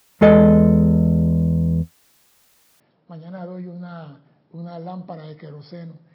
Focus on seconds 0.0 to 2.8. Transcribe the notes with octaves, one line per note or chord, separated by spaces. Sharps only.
E2 G#3 A4 D#5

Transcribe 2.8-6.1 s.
mañana doy una, una lámpara de queroseno